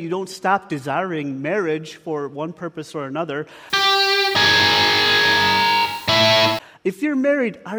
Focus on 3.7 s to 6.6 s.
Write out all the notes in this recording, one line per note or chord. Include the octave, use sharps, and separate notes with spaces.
G4
G#4 A#4
A2 E4